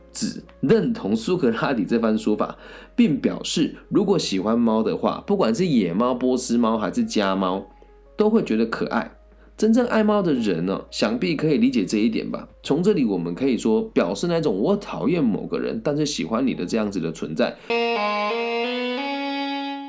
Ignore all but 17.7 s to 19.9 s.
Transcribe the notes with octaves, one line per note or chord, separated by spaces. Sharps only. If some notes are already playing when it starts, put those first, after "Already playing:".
Already playing: A#3
G#3
A#3
B3
C#4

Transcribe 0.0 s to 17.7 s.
只认同苏格拉底这番说法，并表示，如果喜欢猫的话，不管是野猫、波斯猫还是家猫，都会觉得可爱。真正爱猫的人呢，想必可以理解这一点吧。从这里我们可以说，表示那种我讨厌某个人，但是喜欢你的这样子的存在，